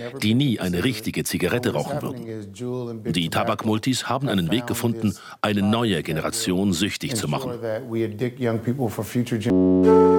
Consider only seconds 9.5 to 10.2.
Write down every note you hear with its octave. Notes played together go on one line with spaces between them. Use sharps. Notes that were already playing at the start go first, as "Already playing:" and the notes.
Already playing: F#2
A4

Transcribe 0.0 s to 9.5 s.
die nie eine richtige Zigarette rauchen würden. Die Tabakmultis haben einen Weg gefunden, eine neue Generation süchtig zu machen.